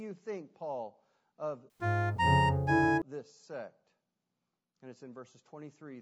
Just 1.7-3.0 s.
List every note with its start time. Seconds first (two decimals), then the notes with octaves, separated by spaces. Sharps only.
1.81 G#2 F4
2.19 F2 C#3 A#5
2.68 D3 E4 G#5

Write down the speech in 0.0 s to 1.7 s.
you think, Paul, of